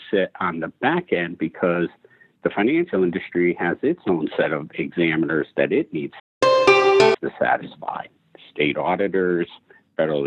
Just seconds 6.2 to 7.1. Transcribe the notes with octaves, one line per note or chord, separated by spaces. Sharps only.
C5
G4
A3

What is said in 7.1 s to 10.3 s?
to satisfy state auditors, federal